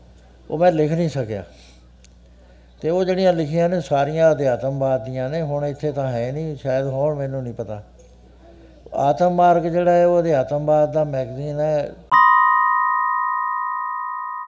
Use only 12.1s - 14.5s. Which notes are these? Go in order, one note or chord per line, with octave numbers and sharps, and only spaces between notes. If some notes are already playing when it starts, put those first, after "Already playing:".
B5 C6 D#6 A#6